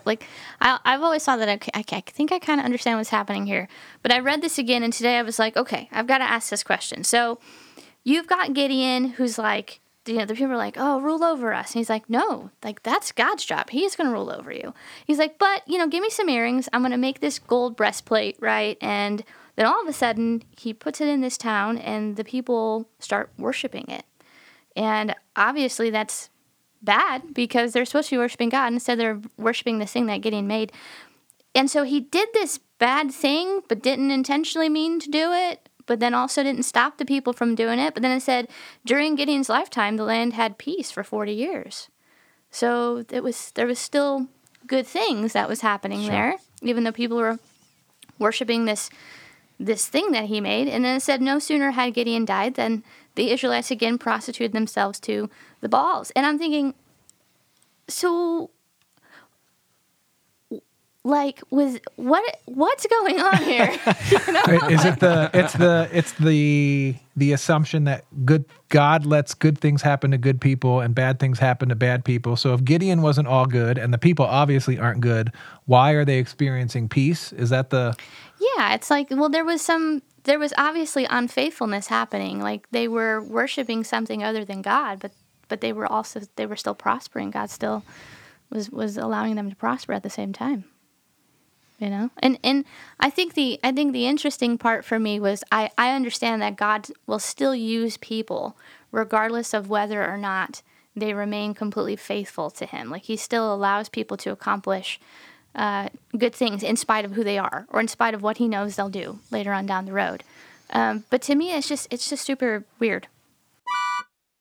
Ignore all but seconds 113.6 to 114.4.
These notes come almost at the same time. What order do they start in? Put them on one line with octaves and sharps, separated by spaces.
B5 D6 F#6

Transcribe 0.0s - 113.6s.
like I, I've always thought that I, I, I think I kind of understand what's happening here, but I read this again and today I was like, okay, I've got to ask this question. So you've got Gideon who's like, you know, the people are like, oh, rule over us, and he's like, no, like that's God's job. He's going to rule over you. He's like, but you know, give me some earrings. I'm going to make this gold breastplate, right? And then all of a sudden he puts it in this town and the people start worshiping it. And obviously, that's bad because they're supposed to be worshiping God. Instead, they're worshiping this thing that Gideon made. and so he did this bad thing, but didn't intentionally mean to do it. But then also didn't stop the people from doing it. But then it said during Gideon's lifetime, the land had peace for forty years. So it was there was still good things that was happening there, even though people were worshiping this this thing that he made. And then it said no sooner had Gideon died than the Israelites again prostituted themselves to the Baals. And I'm thinking, so like was what what's going on here? You know? Is it the it's the it's the the assumption that good God lets good things happen to good people and bad things happen to bad people. So if Gideon wasn't all good and the people obviously aren't good, why are they experiencing peace? Is that the Yeah, it's like well there was some there was obviously unfaithfulness happening. Like they were worshiping something other than God, but but they were also they were still prospering. God still was was allowing them to prosper at the same time. You know? And and I think the I think the interesting part for me was I, I understand that God will still use people regardless of whether or not they remain completely faithful to him. Like he still allows people to accomplish uh, good things in spite of who they are or in spite of what he knows they'll do later on down the road. Um, but to me, it's just it's just super weird.